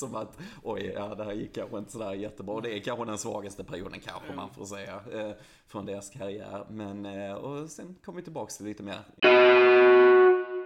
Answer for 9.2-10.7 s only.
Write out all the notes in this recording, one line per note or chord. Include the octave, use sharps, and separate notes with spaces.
F#4 D#5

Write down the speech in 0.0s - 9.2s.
Som att, oj, ja det här gick kanske inte sådär jättebra. Det är kanske den svagaste perioden kanske man får säga. Eh, från deras karriär. Men, eh, och sen kommer vi tillbaka till lite mer